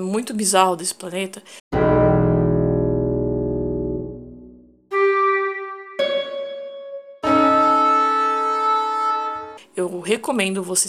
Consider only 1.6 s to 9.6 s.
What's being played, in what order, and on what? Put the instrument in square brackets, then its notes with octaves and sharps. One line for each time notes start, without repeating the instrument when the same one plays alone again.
[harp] E1 B1 F#3 G5 B6
[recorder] G4
[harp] C#5
[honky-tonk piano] C#4 D#4 [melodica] A4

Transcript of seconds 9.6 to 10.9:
eu recomendo você